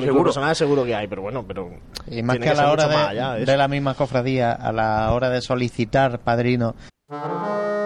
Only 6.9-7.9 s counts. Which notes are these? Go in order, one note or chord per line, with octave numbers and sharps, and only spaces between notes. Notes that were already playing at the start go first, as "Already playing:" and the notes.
D3
D#3
F3
G#3